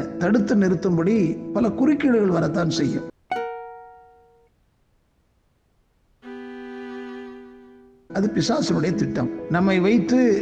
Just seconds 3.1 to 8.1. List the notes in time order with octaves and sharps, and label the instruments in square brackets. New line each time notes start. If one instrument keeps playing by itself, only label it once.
[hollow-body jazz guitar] A#4 F#5
[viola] B3 G4